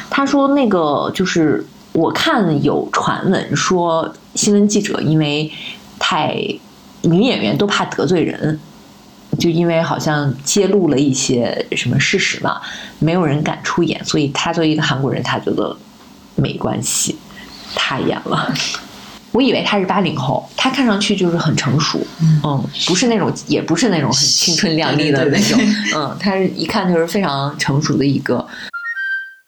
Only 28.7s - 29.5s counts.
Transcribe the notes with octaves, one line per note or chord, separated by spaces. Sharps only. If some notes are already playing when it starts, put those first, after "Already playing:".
F6
A#6
G6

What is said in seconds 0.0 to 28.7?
他说那个就是我看有传闻说，新闻记者因为太女演员都怕得罪人，就因为好像揭露了一些什么事实嘛，没有人敢出演，所以他作为一个韩国人，他觉得没关系，他演了。我以为他是八零后，他看上去就是很成熟，嗯，不是那种，也不是那种很青春靓丽的那种，嗯，他一看就是非常成熟的一个